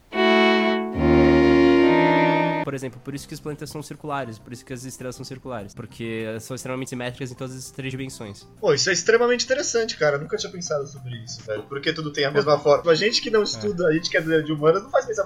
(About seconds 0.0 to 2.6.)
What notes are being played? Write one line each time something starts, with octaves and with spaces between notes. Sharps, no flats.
A3 E4 F#4
D#2 C#4 F4 A#4
E3 D4 D#4